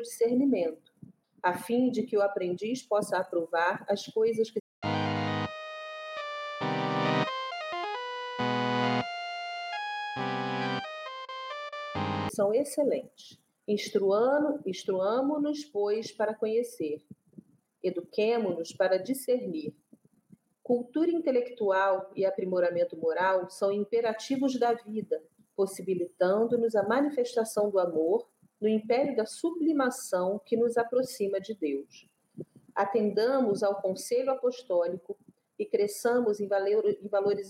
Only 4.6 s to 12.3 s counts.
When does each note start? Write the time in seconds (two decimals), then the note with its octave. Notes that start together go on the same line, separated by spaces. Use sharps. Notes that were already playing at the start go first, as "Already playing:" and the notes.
4.83 G#2 D#3 B3 F5
4.94 G5
5.06 F5
5.16 F5
5.27 D#5
6.17 D5
6.61 C3 D#3 G3 B3
7.05 D#5
7.27 C5
7.52 F5
7.61 D#5
7.72 F4
7.83 G#4
7.94 B4
8.39 B2 G#3 B3
8.83 F5
9.73 G#5
10.16 C3 G3 B3
10.61 G5
10.84 D#5
11.06 C5
11.29 C5
11.50 D5
11.73 D5
11.95 G2 D#3 G#3 C4